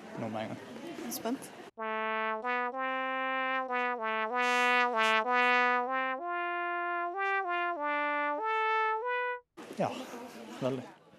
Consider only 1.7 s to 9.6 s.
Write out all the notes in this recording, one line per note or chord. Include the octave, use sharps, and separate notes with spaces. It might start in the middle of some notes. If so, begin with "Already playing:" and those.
A3
B3
C4
B3
A3
B3
A3
B3
C4
F4
G4
F4
D4
A4
B4